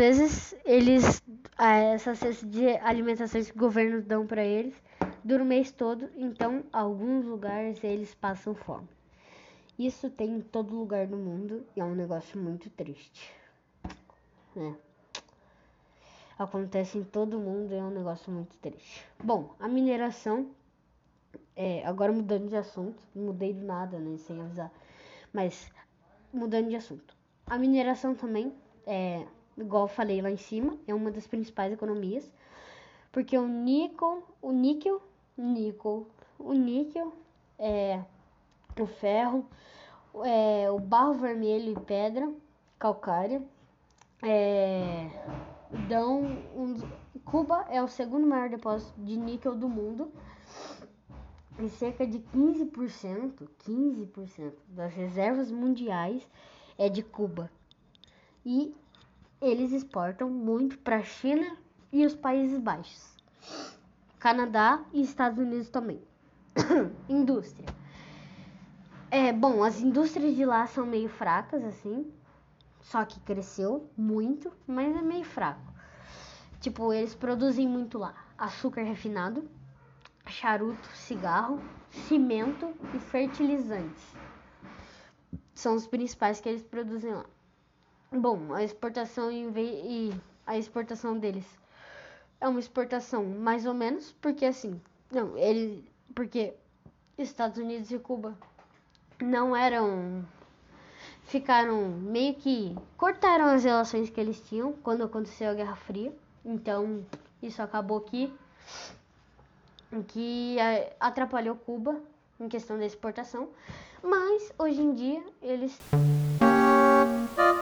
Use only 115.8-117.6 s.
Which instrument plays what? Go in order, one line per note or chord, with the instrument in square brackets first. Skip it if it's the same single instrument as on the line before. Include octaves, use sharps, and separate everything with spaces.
[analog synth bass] D3
[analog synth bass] A#3 [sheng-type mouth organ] C#4 G4 C#5
[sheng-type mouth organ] F4 D5 D#5